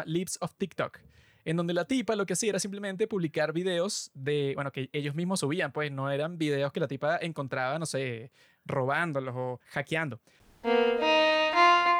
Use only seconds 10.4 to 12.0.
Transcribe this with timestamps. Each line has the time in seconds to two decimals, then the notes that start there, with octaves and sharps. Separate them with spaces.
10.65 A#3 B3
10.98 D#4
11.55 F4